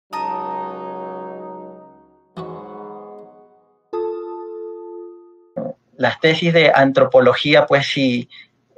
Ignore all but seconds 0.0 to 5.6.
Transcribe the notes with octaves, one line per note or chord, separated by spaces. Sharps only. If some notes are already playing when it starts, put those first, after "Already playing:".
C#2 F#3 D#4 A#4 A5 D#6
G#2 E3 G#3 B3 F#4 B4 C#5 F#5
F4 A4 A5 D#6